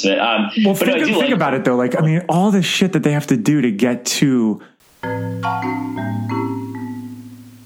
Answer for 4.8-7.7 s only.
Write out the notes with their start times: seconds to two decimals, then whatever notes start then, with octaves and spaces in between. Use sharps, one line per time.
5.03 A2 F3 C4 B4 G#6
5.43 F5 F#5 A5 A#5 C#6 F6
5.63 C4 D4 F#4
5.96 A2 G3 A#3
6.29 C4 C#4 E4 G4
6.75 B3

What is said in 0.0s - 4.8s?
of it. Um, Well, but no, I think, do think like about it though. Like, I mean, all the shit that they have to do to get to